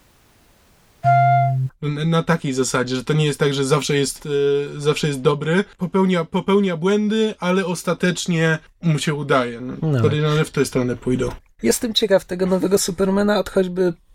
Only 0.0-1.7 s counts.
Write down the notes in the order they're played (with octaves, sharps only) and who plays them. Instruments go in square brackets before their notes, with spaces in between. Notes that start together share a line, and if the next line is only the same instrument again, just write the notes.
[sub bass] C3 [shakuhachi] F5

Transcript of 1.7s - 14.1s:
Na, takiej zasadzie, że to nie jest tak, że zawsze jest, e, zawsze jest dobry, popełnia, popełnia błędy, ale ostatecznie mu się udaje. No, No. Podejrzewam, że w tę stronę pójdą. Jestem ciekaw tego nowego Supermana, od choćby